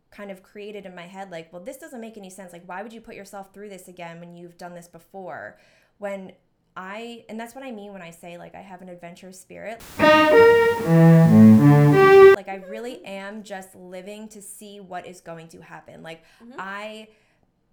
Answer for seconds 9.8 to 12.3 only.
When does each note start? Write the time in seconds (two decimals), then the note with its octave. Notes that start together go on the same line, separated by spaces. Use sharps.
10.01 D#4
10.35 A#4
10.82 E3
11.31 A2
11.62 D3
11.96 G4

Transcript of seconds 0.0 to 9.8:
kind of created in my head like, well, this doesn't make any sense. Like why would you put yourself through this again when you've done this before? When I and that's what I mean when I say like I have an adventurous spirit.